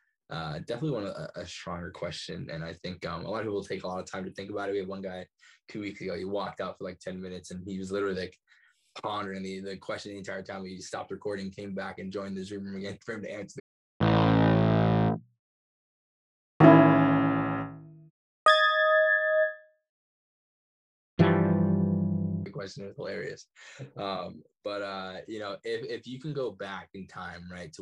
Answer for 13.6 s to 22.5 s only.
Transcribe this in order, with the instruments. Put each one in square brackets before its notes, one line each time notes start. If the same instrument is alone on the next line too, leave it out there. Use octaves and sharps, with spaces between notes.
[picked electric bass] A1
[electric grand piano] A1 C#4 [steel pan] D#3 E4
[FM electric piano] D#5 G#6 A6
[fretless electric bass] G2 E3 F3 G3